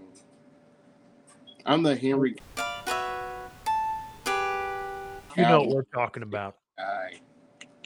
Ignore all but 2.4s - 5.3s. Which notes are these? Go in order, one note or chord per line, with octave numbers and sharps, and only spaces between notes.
D5 F5 B5
F#4 B4 C#5 E5
A5
G4 G#4 B4